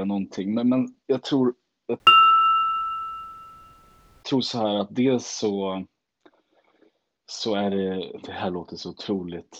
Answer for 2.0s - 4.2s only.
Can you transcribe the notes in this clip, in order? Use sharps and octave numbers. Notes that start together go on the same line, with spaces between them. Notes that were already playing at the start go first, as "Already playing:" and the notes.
E6 F7